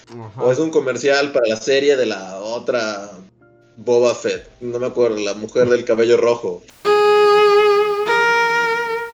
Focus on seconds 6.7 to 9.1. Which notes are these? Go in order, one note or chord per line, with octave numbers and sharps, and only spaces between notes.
G#4
A#4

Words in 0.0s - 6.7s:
Ajá. O es un comercial para la serie de la otra Boba Fett. No me acuerdo, la mujer del cabello rojo.